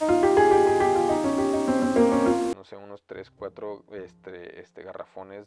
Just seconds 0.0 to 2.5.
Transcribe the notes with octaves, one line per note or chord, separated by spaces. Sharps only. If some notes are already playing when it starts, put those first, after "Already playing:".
Already playing: D#4
F4
G4
G#4
G4
G#4
G4
F4
D#4
C#4
G4
D#4
C4
C4
A#3
C#4
F4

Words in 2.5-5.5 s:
no sé, unos 3, 4 este, este, garrafones